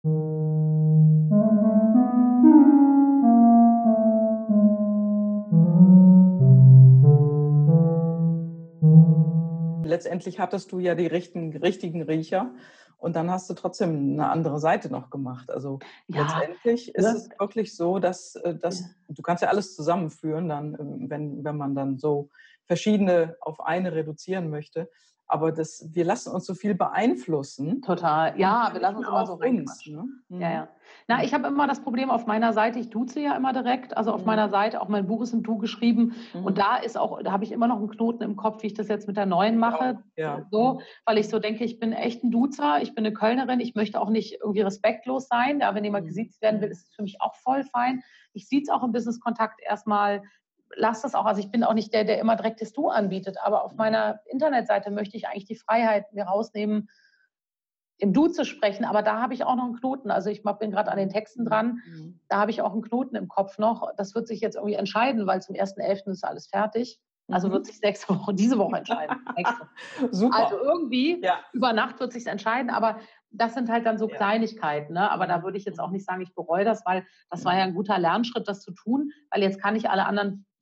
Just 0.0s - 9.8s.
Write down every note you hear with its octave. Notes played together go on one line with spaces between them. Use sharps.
D#3
G#3
A3
G#3
A3
B3
D#4
D4
C#4
A#3
A3
G#3
E3
F3
F#3
C3
D3
E3
D#3
E3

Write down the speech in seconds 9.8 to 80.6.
letztendlich hattest du ja die richtigen, richtigen Riecher und dann hast du trotzdem eine andere Seite noch gemacht. Also ja, letztendlich ist es wirklich so, dass, äh, dass ja. du kannst ja alles zusammenführen, dann, ähm, wenn, wenn man dann so verschiedene auf eine reduzieren möchte. Aber das, wir lassen uns so viel beeinflussen. Total. Ja, wir lassen uns immer so uns, ne? Ja, ja. Na, ich habe immer das Problem auf meiner Seite, ich duze ja immer direkt, also auf mhm. meiner Seite, auch mein Buch ist in Du geschrieben. Mhm. Und da ist auch, da habe ich immer noch einen Knoten im Kopf, wie ich das jetzt mit der neuen mache. Ja. So, weil ich so denke, ich bin echt ein Duzer, ich bin eine Kölnerin, ich möchte auch nicht irgendwie respektlos sein. Ja, wenn jemand mhm. gesiezt werden will, ist es für mich auch voll fein. Ich sieht es auch im Business-Kontakt erstmal lass das auch. Also ich bin auch nicht der, der immer direkt das Du anbietet, aber auf meiner Internetseite möchte ich eigentlich die Freiheit mir rausnehmen, im Du zu sprechen. Aber da habe ich auch noch einen Knoten. Also ich bin gerade an den Texten dran. Mhm. Da habe ich auch einen Knoten im Kopf noch. Das wird sich jetzt irgendwie entscheiden, weil zum 1.11. ist alles fertig. Also mhm. wird sich nächste Woche, diese Woche entscheiden. Super. Also irgendwie ja. über Nacht wird sich entscheiden, aber das sind halt dann so ja. Kleinigkeiten. Ne? Aber da würde ich jetzt auch nicht sagen, ich bereue das, weil das war ja ein guter Lernschritt, das zu tun, weil jetzt kann ich alle anderen